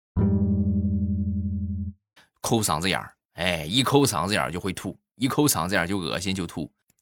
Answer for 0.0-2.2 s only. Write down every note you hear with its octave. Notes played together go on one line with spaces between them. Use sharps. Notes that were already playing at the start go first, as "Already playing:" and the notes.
F2 G#2 G3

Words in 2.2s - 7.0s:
抠嗓子眼儿，哎，一抠嗓子眼儿就会吐，一抠嗓子眼儿就恶心就吐，